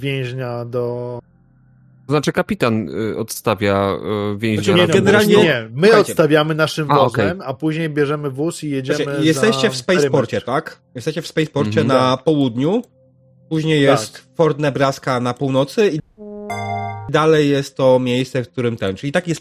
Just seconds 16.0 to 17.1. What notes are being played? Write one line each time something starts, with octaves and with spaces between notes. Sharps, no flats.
G#3
G#2 A#3 F5 G5 A#5